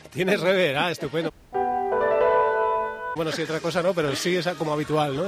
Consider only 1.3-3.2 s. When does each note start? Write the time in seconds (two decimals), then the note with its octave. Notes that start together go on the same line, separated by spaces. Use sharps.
1.54 B3 G4
1.91 A3 B4
2.01 D5
2.11 E5
2.21 B4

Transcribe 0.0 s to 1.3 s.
¿Tienes rever? Ah, estupendo.